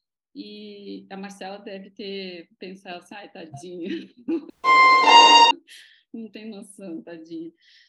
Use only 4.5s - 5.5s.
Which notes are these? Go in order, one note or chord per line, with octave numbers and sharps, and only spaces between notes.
C6
A#5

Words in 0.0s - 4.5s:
E a Marcela deve ter pensado assim, ai, tadinha,